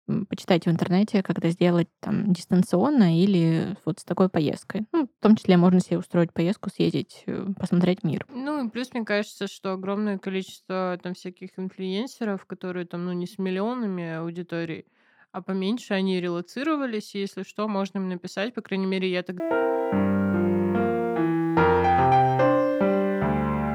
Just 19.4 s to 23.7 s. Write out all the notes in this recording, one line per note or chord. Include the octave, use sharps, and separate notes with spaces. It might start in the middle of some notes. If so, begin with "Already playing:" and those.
Already playing: E4
C4 A#4
G2
F3
A#3
E3
F2 A#4
G5
C3
G5
D4 C5
G3
D2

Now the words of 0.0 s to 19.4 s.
Почитайте в интернете, как это сделать там дистанционно или вот с такой поездкой. Ну, в том числе можно себе устроить поездку, съездить, э, посмотреть мир. Ну и плюс, мне кажется, что огромное количество там всяких инфлюенсеров, которые там, ну, не с миллионами аудиторий, а поменьше они релацировались, и если что, можно им написать, по крайней мере, я так